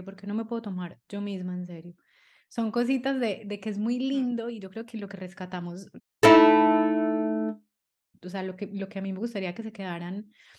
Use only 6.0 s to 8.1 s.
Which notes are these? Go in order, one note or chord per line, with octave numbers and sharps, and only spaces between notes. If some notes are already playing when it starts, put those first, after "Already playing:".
A3 D#4 E4